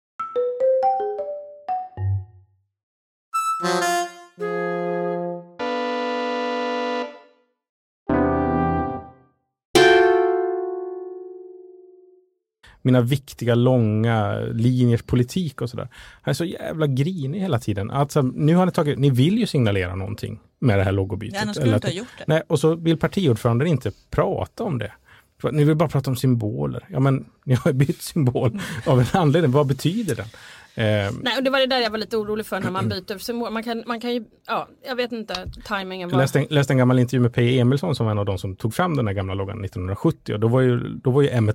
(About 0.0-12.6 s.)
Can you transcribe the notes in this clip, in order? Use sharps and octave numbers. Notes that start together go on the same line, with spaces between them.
E6
B4
C5
G5
G#4
D5
F#5
G2
E6
F3 F#3
F4
F3 G#4
B3 D4 A4 B4 F5
E2 C3 B3 D4 G4
F4 F#4 A4 G5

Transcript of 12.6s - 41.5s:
mina viktiga långa linjers politik och sådär. Han är så jävla grinig hela tiden. Alltså, nu har ni tagit, ni vill ju signalera någonting med det här logobytet. Ja, annars skulle Eller att- inte ha gjort det. Nej, och så vill partiordföranden inte prata om det. Ni vill bara prata om symboler. Ja men ni har ju bytt symbol av en anledning. Vad betyder den? Eh, Nej, och det var det där jag var lite orolig för när man byter symbol. Man kan, man kan ju, ja, jag vet inte, tajmingen Jag var... läste en, läste en gammal intervju med Peje Emilsson som var en av de som tog fram den här gamla loggan 1970 och då var ju, då var ju M